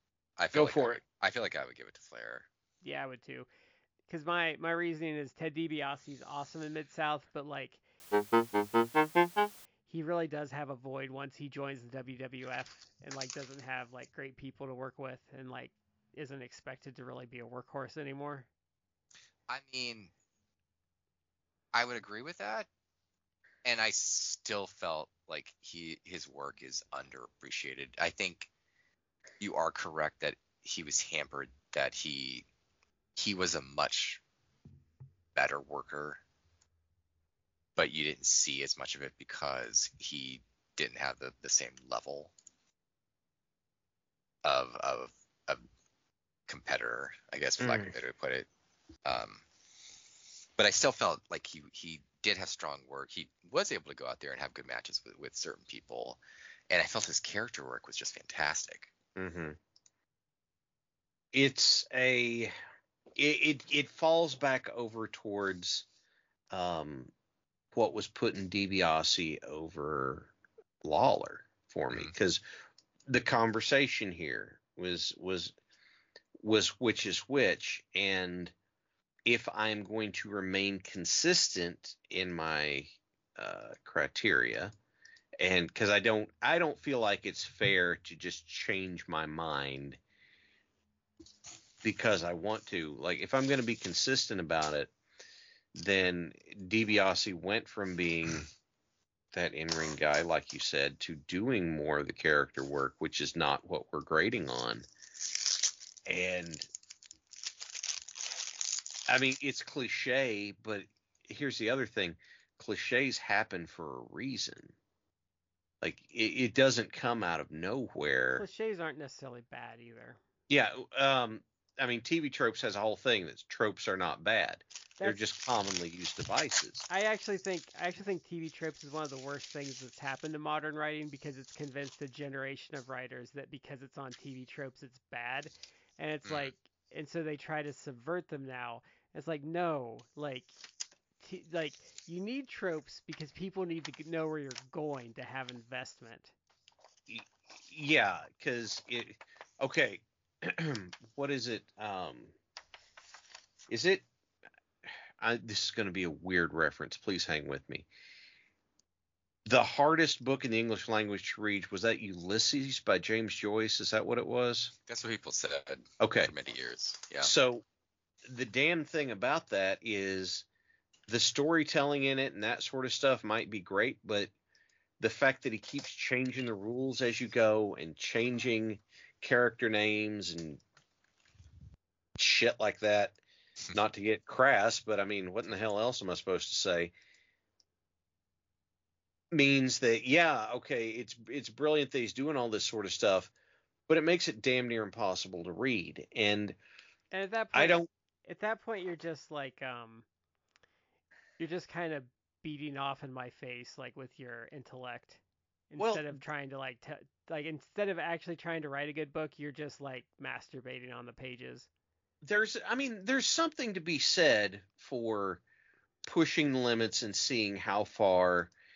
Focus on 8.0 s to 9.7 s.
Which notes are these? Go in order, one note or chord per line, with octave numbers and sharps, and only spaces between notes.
G#2
A#2
G#2
A#2
D#3
F3
G#3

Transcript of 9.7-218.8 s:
he really does have a void once he joins the WWF and like doesn't have like great people to work with and like isn't expected to really be a workhorse anymore. I mean, I would agree with that, and I still felt like he his work is underappreciated. I think you are correct that he was hampered. That he he was a much better worker, but you didn't see as much of it because he didn't have the, the same level of of of competitor, I guess, for lack of a better way to put it. Um, but I still felt like he he did have strong work. He was able to go out there and have good matches with, with certain people, and I felt his character work was just fantastic. hmm It's a it, it it falls back over towards um what was putting DiBiase over Lawler for me. Because the conversation here was was was which is which. And if I'm going to remain consistent in my uh, criteria and because I don't I don't feel like it's fair to just change my mind because I want to. Like if I'm going to be consistent about it, then DiBiase went from being that in-ring guy, like you said, to doing more of the character work, which is not what we're grading on. And I mean, it's cliche, but here's the other thing: cliches happen for a reason. Like it, it doesn't come out of nowhere. Cliches aren't necessarily bad either. Yeah, um, I mean, TV tropes has a whole thing that tropes are not bad. They're just commonly used devices. I actually think I actually think TV tropes is one of the worst things that's happened to modern writing because it's convinced a generation of writers that because it's on TV tropes it's bad, and it's Mhm. like and so they try to subvert them now. It's like no, like t- like you need tropes because people need to know where you're going to have investment. Yeah, because it. Okay, what is it? Um, is it? I, this is going to be a weird reference. Please hang with me. the hardest book in the English language to read was that Ulysses by James Joyce. Is that what it was? That's what people said Okay. for many years. Yeah. So the damn thing about that is the storytelling in it and that sort of stuff might be great, but the fact that he keeps changing the rules as you go and changing character names and shit like that, not to get crass, but I mean, what in the hell else am I supposed to say? Means that yeah, okay, it's it's brilliant that he's doing all this sort of stuff, but it makes it damn near impossible to read. And And at that point, I don't At that point, you're just like um, you're just kind of beating off in my face, like with your intellect, Well- instead of trying to like t- like instead of actually trying to write a good book, you're just like masturbating on the pages. there's I mean there's something to be said for pushing the limits and seeing how far